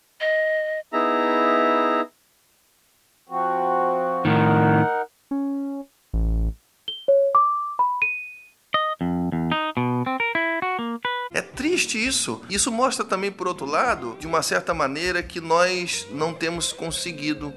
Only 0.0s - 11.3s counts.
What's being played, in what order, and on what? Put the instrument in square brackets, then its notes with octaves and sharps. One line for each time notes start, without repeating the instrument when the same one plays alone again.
[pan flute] D#5
[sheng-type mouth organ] B3 D#4 E4 G#4 E5 A#5
[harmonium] F3 C4 F#4
[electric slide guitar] A2 D#3 [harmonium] D#4 A#4 F#5
[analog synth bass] C#4
A1
[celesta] G7
C#5
D6
B5
D#7
[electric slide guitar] D#5
F2
E2
D#4
B2
C4
A#4
E4
F#4
A#3
B4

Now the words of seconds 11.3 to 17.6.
É triste isso. Isso mostra também, por outro lado, de uma certa maneira, que nós não temos conseguido